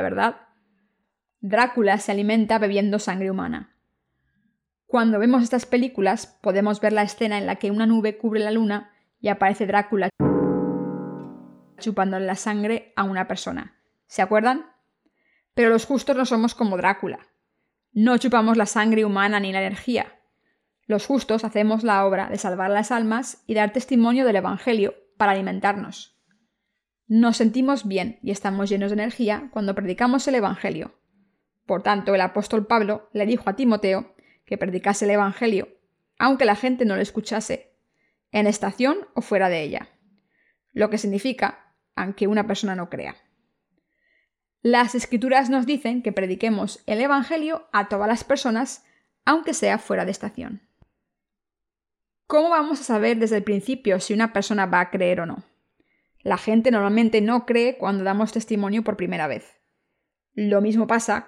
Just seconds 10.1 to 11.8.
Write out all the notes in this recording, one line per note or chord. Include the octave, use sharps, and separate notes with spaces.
D3 F#3 G#3 B3 C#4